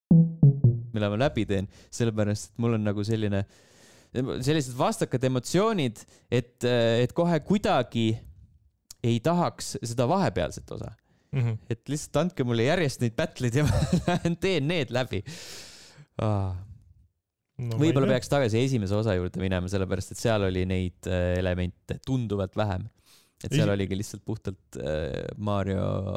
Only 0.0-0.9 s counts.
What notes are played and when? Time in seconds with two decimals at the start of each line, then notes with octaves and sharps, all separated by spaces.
0.11 E3
0.43 C#3
0.64 A#2